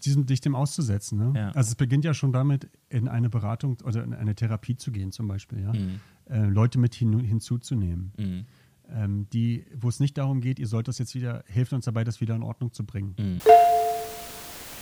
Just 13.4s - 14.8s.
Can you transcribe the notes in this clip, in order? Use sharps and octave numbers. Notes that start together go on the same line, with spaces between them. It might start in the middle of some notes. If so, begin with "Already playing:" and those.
A4 F5